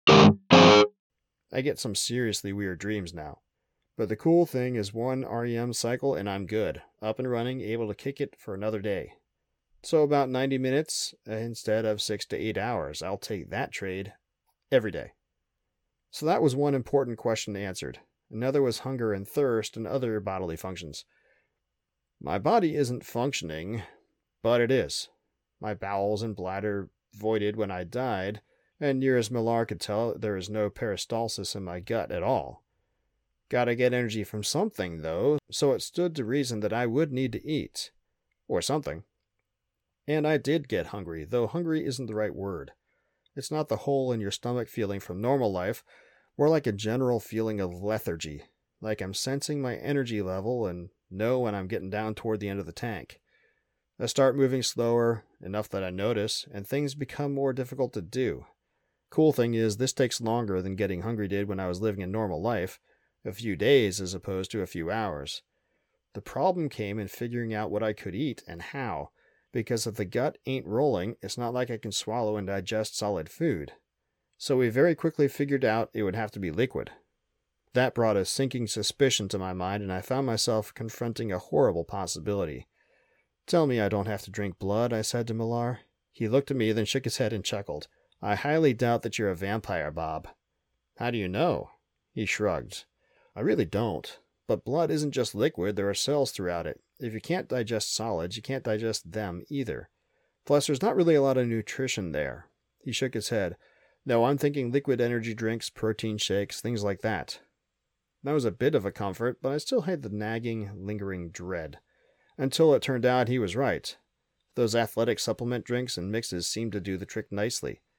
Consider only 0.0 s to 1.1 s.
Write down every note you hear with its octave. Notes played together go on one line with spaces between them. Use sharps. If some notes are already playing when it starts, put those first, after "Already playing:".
G2 D#3 G#3 G4 A#4
G2 F3 C4 G#4 C5